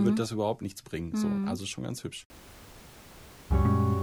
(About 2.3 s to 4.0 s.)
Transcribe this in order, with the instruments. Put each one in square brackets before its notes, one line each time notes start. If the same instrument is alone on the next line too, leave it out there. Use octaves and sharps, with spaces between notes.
[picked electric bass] C#2 [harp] F#2 G3 C#5
[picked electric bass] A#2 G#3 C#4